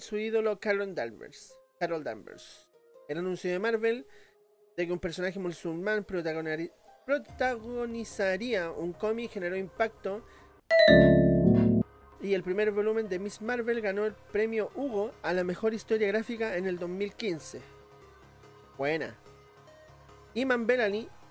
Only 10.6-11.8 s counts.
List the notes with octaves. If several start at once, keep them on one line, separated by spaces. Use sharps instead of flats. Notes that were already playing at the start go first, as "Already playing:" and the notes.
E5
D#5
C#2 C#3 F3 A3 C4 D5
A2 F#3 B3